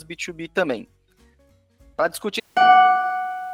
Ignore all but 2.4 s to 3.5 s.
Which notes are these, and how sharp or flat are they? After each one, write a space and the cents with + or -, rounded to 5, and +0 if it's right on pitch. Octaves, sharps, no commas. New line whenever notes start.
F#5 +0 D6 +0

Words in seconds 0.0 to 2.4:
B2B também. Para discutir